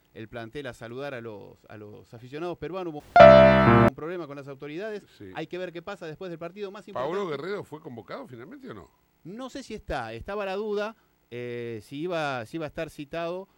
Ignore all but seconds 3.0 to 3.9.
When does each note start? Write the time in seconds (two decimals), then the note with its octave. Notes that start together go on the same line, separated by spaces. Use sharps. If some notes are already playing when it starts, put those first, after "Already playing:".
3.16 F5
3.20 C2 D5 E5
3.67 A#2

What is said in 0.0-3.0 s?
el plantel a saludar a los, a los aficionados peruanos, hubo